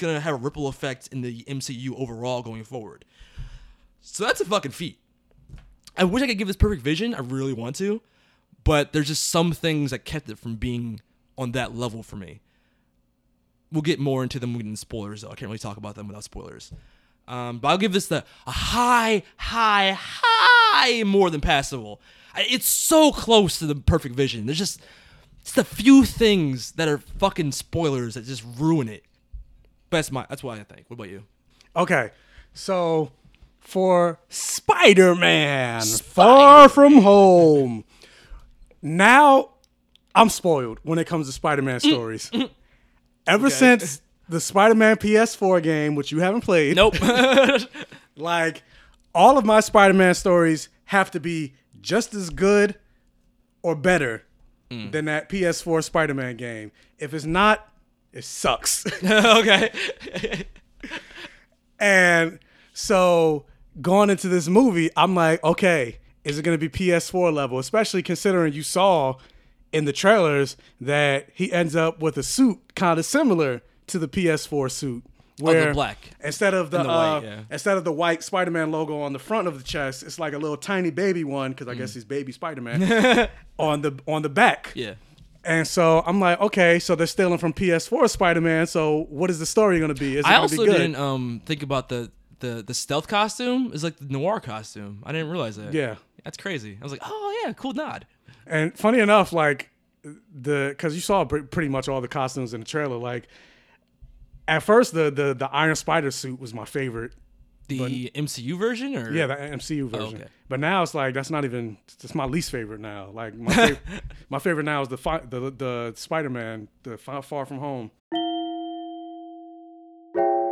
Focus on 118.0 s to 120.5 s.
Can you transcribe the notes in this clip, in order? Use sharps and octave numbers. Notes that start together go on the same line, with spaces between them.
E4 F5 G7
F4 G#4 C#5 E5 G5